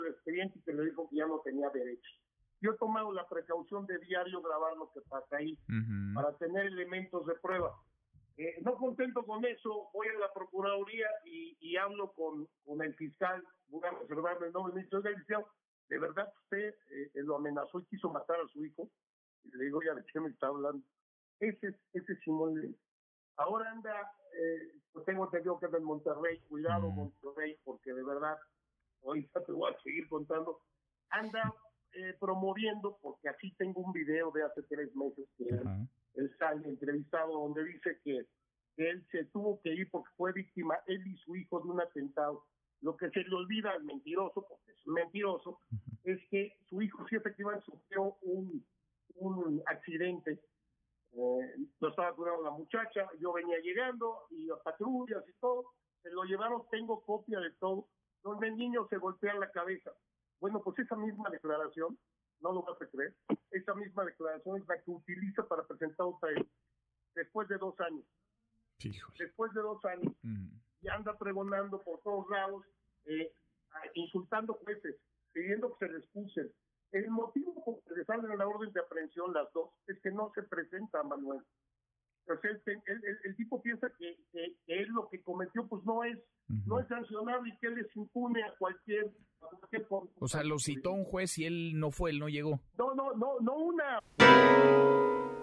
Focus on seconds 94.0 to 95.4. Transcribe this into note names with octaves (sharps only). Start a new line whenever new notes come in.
C#3 B3 C4 D#4 E4 A#4 B4 D5